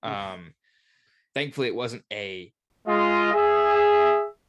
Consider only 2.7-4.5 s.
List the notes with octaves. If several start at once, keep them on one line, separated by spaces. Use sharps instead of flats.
G#3 F4 D#5
G#4 E5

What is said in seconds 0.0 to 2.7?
Oof. Um, thankfully, it wasn't a